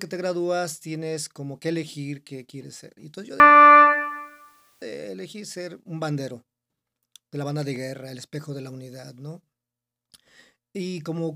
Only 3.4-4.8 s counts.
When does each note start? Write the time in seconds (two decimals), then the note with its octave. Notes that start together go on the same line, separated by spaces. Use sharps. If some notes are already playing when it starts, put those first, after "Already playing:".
Already playing: D4